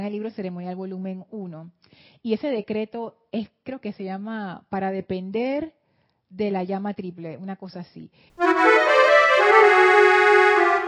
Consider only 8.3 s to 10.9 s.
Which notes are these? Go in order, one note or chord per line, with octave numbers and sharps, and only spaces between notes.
F4
E4 F#4
E4 F#4
A4 B4
D#5
C5 D5
D#5
D5 E5
C5 D5
F#4 G#4
G4 A4
F#4 G#4
F4 G4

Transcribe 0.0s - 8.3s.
en el libro ceremonial volumen 1. Y ese decreto es, creo que se llama, para depender de la llama triple, una cosa así.